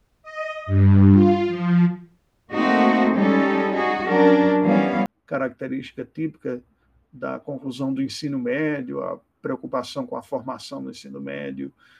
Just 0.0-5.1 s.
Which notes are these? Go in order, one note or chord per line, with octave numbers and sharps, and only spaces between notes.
D#5
G2
F4
F3
A3 A#3 C4 D#4 F#4
G3 G#3 C#4 D#4 G4 A4
D#4 F#4 G#4
F#3 C#4 D4 A#4
E3 G3 B3 C#4 F5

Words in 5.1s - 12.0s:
característica típica da conclusão do ensino médio, a preocupação com a formação no ensino médio,